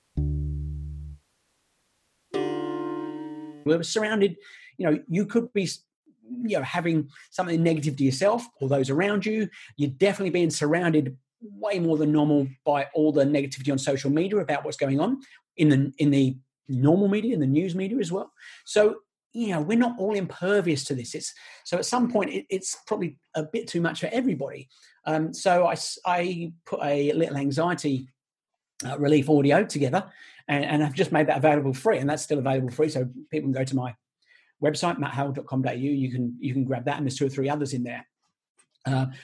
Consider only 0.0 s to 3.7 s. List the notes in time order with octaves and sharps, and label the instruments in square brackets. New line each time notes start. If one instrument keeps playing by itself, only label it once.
[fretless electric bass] D2
[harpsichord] D3 [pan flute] D#4 [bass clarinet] F4 [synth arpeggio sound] G4